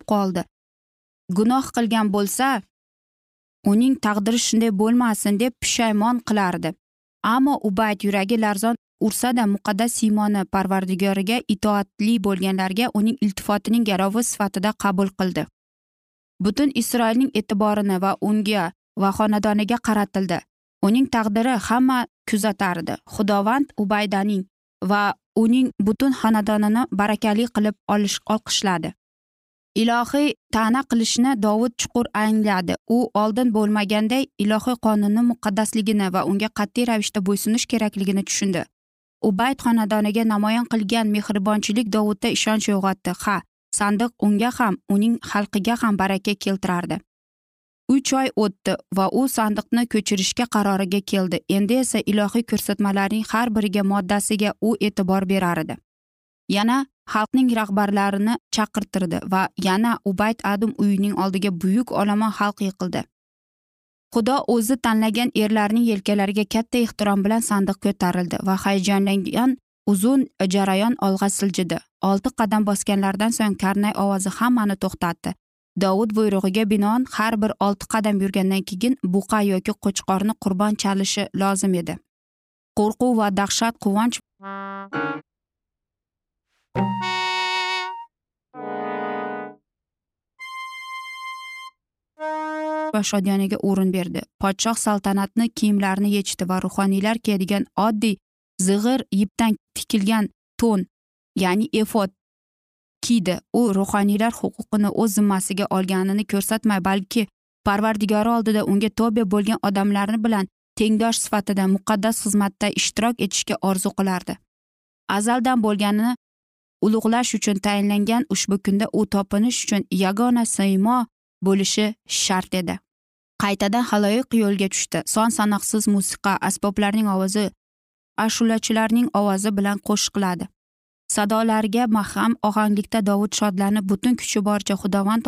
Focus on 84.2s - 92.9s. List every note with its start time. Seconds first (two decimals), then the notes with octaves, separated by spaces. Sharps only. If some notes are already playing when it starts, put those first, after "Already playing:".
84.42 G3
84.93 D3 D#3 C#4 F#6
86.76 B2 F#3 G3 A#5
87.02 F#4
88.55 D3 G#3 A#3 B3
90.40 C6
92.19 D#4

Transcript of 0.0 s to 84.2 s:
qoldi. Gunoh qilgan bo'lsa uning taqdiri shunday bo'lmasin deb pushaymon qilardi. Ammo ubayd yuragi larzon ursada muqaddas siymoni parvardigoriga itoatli bo'lganlarga uning iltifotining garovi sifatida qabul qildi. Butun isroilning e'tiborini va unga va xonadoniga qaratildi. Uning taqdiri hamma kuzatardi. Xudovand ubaydaning va uning butun xonadonini barakali qilib olish olqishladi ilohiy ta'na qilishni dovud chuqur angladi. U oldin bo'lmaganday ilohiy qonunni muqaddasligini va unga qat'iy ravishda bo'ysunish kerakligini tushundi. U bayt xonadoniga namoyon qilgan mehribonchilik dovudda ishonch uyg'otdi. Ha sandiq unga ham uning xalqiga ham baraka keltirardi. Uch oy o'tdi va u sandiqni ko'chirishga qaroriga keldi. Endi esa ilohiy ko'rsatmalarning har biriga moddasiga u e'tibor berar edi. Yana xalqning rahbarlarini chaqirtirdi va yana ubayt adum uyining oldiga buyuk olomon xalq yiqildi. Xudo o'zi tanlagan erlarning yelkalariga katta ehtirom bilan sandiq ko'tarildi va hayajonlangan uzun jarayon olg'a siljidi. Olti qadam bosganlaridan so'ng karnay ovozi hammani to'xtatdi. Dovud buyrug'iga binoan har bir olti qadam yurgandan keyin buqa yoki qo'chqorni qurbon chalishi lozim edi. Qo'rquv va dahshat quvonch